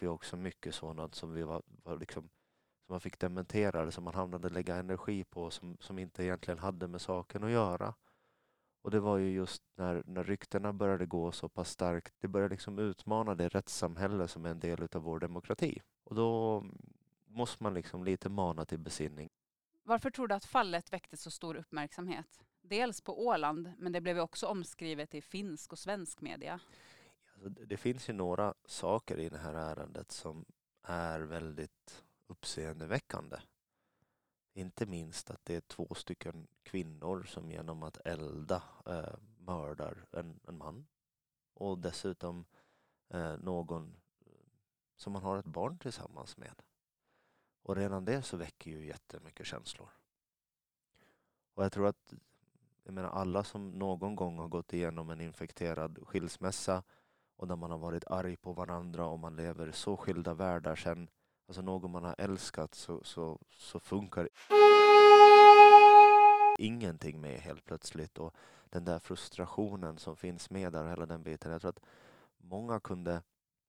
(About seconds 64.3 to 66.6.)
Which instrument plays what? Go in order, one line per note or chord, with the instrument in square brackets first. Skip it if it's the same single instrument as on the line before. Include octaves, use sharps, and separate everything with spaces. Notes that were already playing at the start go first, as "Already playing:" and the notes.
[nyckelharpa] G#4 [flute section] G#5